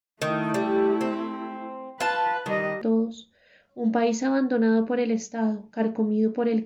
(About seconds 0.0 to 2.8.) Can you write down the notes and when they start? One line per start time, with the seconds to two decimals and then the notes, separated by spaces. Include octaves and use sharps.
0.22 D#3 A3 E4
0.54 G3
1.01 C4
2.00 F4 B4 A5
2.46 D#3 G3 D#5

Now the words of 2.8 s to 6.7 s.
todos, un país abandonado por el Estado, carcomido por el